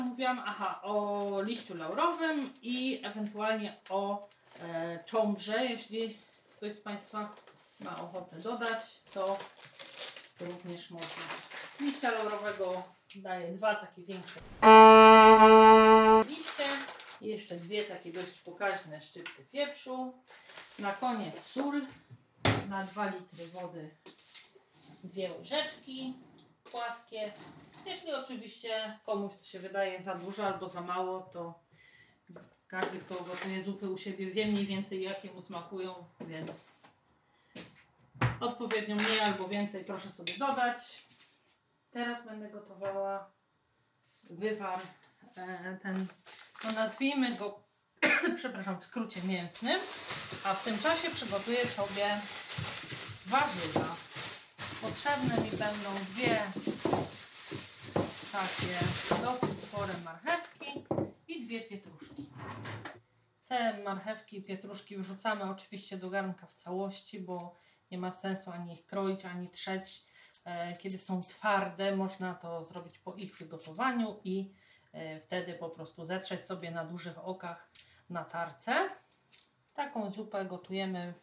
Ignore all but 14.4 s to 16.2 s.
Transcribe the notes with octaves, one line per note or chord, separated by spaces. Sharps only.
A3
A3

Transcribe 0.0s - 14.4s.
mówiłam? Aha, o liściu laurowym i ewentualnie o e, cząbrze. Jeśli ktoś z Państwa ma ochotę dodać, to również można. Liścia laurowego daję dwa takie większe